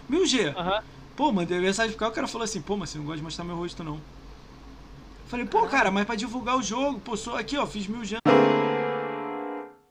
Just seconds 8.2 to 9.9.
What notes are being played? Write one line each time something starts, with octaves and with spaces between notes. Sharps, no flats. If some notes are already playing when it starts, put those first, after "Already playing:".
D3 A3 A#3 C4 G#4 B4